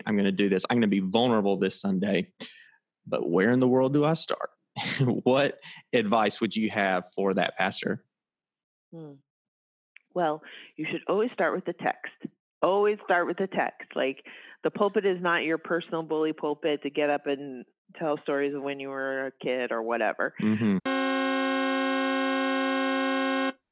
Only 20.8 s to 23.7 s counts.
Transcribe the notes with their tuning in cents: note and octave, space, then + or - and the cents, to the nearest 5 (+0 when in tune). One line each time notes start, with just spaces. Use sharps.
C4 +35 F#4 +0